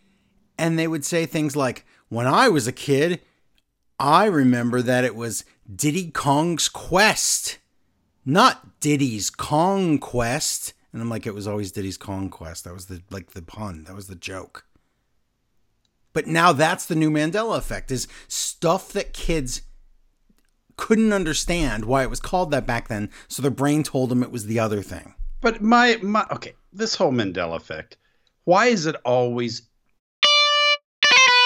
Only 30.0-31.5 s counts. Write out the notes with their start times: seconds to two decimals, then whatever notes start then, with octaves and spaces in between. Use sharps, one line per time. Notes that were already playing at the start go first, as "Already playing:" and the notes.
30.24 D5
31.04 D5
31.12 B4
31.16 C5
31.28 B4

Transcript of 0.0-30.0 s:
And they would say things like, "When I was a kid, I remember that it was Diddy Kong's Quest, not Diddy's Kong Quest." And I'm like, it was always Diddy's Kong Quest. That was the like the pun. That was the joke. But now that's the new Mandela effect is stuff that kids couldn't understand why it was called that back then, so their brain told them it was the other thing. But my my okay, this whole Mandela effect. Why is it always